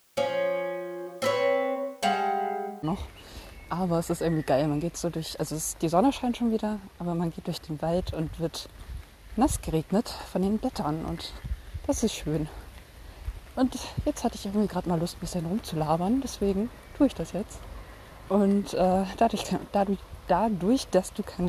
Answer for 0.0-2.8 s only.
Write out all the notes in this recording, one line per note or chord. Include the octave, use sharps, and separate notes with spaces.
F3 C#4
C4 B4 C#5
G3 G#3 F5 F#5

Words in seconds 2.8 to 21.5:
noch. Aber es ist irgendwie geil. Man geht so durch, also es, die Sonne scheint schon wieder, aber man geht durch den Wald und wird nass geregnet von den Blättern und das ist schön. Und jetzt hatte ich irgendwie gerade mal Lust, ein bisschen rumzulabern, deswegen tue ich das jetzt. Und äh, dadurch, dadurch, dadurch, dass du kein